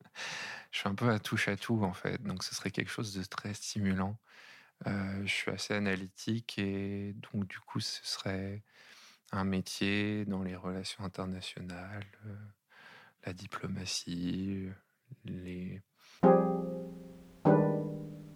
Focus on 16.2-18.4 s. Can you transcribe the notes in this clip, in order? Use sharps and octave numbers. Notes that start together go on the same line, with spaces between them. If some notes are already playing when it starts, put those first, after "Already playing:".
F3 G3 C4 G4 G#4
D#3 G3 G#3 D4 B4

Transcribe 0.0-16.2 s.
Je suis un peu à touche à tout, en fait. Donc, ce serait quelque chose de très stimulant. Euh, je suis assez analytique et donc, du coup, ce serait un métier dans les relations internationales, la diplomatie, les,